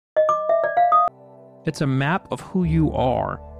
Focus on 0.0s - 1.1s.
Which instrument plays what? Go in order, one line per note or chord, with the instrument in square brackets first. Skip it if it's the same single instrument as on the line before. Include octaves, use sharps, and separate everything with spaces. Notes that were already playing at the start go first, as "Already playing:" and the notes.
[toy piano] D#5
D6
E5
D5
F5
D#6